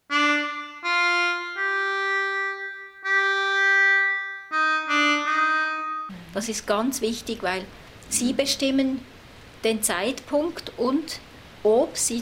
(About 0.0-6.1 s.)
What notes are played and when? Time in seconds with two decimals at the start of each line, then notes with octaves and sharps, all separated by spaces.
0.11 D4
0.84 F4
1.57 G4
3.05 G4
4.52 D#4
4.89 D4
5.26 D#4